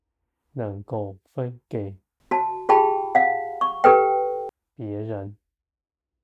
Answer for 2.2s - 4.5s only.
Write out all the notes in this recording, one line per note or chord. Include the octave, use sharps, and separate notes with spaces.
F#4 A5
F4 G4 G#4 G5 A5 B5
F5 F#5
C#6
G4 A4 B4 G5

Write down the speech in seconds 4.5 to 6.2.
别人。